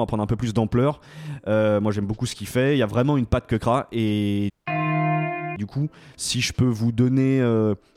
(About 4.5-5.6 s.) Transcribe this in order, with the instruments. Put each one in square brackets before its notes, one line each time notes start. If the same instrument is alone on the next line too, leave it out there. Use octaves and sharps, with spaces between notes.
[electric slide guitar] D#3 D#4 E5 [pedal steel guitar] F4